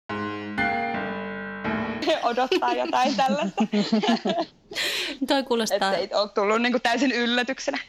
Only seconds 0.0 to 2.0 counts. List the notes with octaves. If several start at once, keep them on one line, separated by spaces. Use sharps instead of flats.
G#2
C#3 A#3 G5 F#6 A6 C7
G1
A#1 D#2 A2